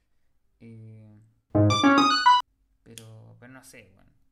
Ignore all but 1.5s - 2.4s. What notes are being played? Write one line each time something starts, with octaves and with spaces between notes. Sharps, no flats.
G#2
D6
C#4
D#6
F#6
B5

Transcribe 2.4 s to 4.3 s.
pero, pero no sé, bueno.